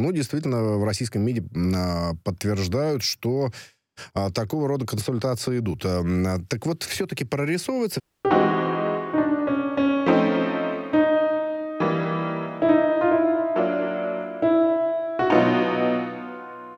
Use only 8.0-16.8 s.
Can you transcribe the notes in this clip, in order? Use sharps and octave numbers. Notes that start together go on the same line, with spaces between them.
G4
E3 G#3 C4 D#4 F#4
D#4
D4
C#4
C#4
F3 A3 C4 D#4
D#4
E3 G3 A#3
E4
D#4
F4
E4
F#3 A#3 D4 F4
E4
F#4
B2 F#3 B3 D#4 F4